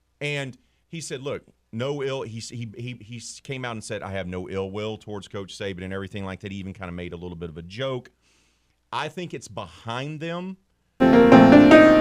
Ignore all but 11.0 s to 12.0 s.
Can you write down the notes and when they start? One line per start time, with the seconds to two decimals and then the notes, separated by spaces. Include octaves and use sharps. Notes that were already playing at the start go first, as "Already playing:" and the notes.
Already playing: C3 F3 A3 C4
11.13 A#3
11.32 A#2 F3 A3 C4
11.52 D4
11.71 D#4